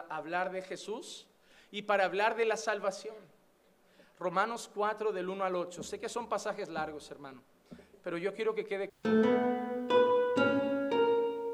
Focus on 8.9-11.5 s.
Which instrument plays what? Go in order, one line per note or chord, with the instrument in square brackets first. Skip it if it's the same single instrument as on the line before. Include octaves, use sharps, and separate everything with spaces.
[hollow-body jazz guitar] A3
B3
B4
C#4
A#4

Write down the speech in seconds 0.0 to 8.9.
hablar de Jesús y para hablar de la salvación? Romanos 4 del 1 al 8. Sé que son pasajes largos, hermano, pero yo quiero que quede